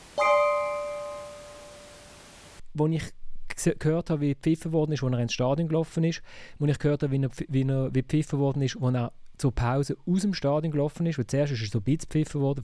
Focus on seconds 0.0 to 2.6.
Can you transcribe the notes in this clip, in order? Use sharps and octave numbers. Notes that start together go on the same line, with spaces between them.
D5 G#5 C6 D#6 C7 D7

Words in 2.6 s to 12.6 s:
als ich gehört habe, wie pfiffen worden ist, als er ins Stadion gelaufen ist, als ich gehört habe, wie, er, wie, er, wie pfiffen worden ist, als er zur Pause aus dem Stadion gelaufen ist, weil zuerst ist er so ein bisschen pfiffen worden